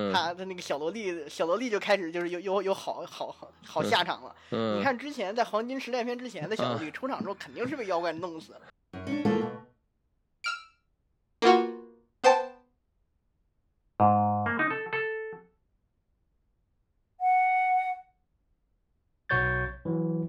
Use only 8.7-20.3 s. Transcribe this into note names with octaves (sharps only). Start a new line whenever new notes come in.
F#2
C#4 D4
E2 A3 A#3 F4 A4
B2
E6 F6 D7
A#3 B3 F4 F#4
B3 C5 G5 A5
G#2
A#3
D#4
A4
A4
F#5
B1 B2 F#4 C#5 G6 A6
E3 F#3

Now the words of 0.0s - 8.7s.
他的那个小萝莉小萝莉就开始就是有有有好好好好。下场了。嗯，你看之前在黄金时代篇之前的小萝莉出场的时候，肯定是被妖怪弄死、